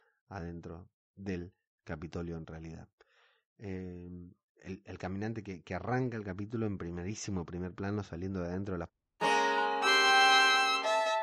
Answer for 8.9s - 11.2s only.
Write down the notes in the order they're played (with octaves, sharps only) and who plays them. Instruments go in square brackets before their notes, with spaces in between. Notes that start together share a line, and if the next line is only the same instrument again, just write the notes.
[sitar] G#3 A#3 C#4 [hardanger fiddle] A#5
[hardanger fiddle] G4 C6 [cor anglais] G5 [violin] E6
[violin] E5 A5